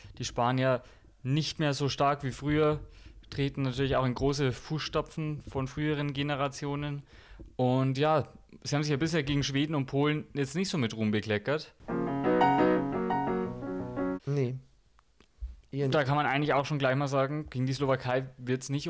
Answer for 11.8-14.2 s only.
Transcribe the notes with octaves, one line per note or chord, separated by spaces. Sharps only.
C#3 F3 A#3
C#3
F#3 B3 D#4
C#3 F#5 A#5
F#3 B3 D#4
C#3
F#3 A#3
C#3 F#5 A#5
F#3 A#3
B2
F#3 C#4
B2
F#3 C#4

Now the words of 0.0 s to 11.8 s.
Die Spanier nicht mehr so stark wie früher, treten natürlich auch in große Fußstapfen von früheren Generationen. Und ja, sie haben sich ja bisher gegen Schweden und Polen jetzt nicht so mit Ruhm bekleckert.